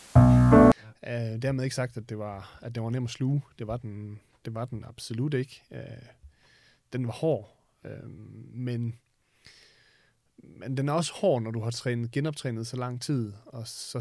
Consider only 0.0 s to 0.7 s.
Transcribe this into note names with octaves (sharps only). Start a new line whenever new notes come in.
B1
B2 A3 D4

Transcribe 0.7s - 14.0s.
Ja. Øh, dermed ikke sagt, at det var, at det var nemt at sluge. Det var den, det var den absolut ikke. Øh, den var hård, øh, men, men den er også hård, når du har trænet, genoptrænet så lang tid, og så